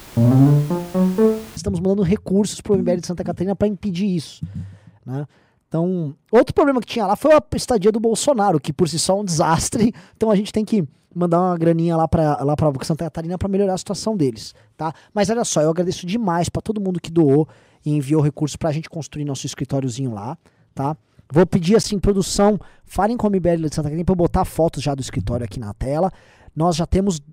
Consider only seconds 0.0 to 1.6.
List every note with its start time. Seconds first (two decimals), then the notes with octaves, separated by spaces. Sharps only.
0.17 A#2
0.24 B2
0.31 C3
0.39 C#3
0.46 D3
0.70 F3
0.94 F#3
1.18 A3